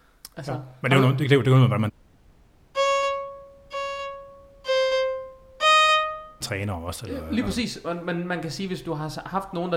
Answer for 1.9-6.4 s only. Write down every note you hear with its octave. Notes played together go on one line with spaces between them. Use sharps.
C#5
C#5
C5
D#5